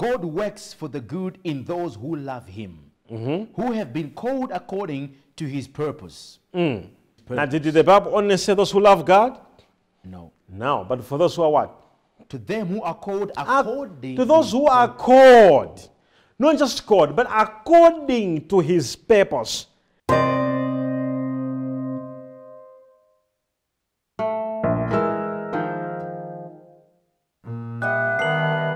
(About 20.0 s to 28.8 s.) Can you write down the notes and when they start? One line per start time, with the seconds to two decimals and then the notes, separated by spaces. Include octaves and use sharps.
20.09 C3 C5 D5 D#5
24.19 A3
24.64 A#1
24.91 E3 G#3 A#4 E6
25.53 D#3 F3 C5
27.44 A#2
27.82 G3 D#5 E5 F#5 F#6
28.19 D#3 B3 A#4 A5 C7 F#7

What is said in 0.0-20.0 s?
God works for the good in those who love him, mm-hmm. who have been called according to his purpose. Mm. Now, did the Bible only say those who love God? No. No, but for those who are what? To them who are called ah, according to those who are called, not just called, but according to his purpose.